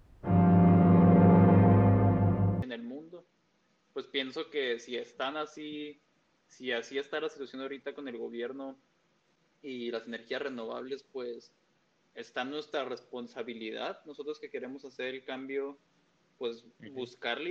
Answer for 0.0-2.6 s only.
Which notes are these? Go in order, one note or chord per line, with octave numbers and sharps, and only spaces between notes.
G#1 G2 F3